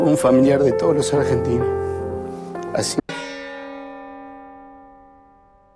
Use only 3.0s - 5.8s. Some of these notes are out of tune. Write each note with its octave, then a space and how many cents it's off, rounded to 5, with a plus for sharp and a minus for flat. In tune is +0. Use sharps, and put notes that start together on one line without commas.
G3 +20 C#4 +0 A#4 +40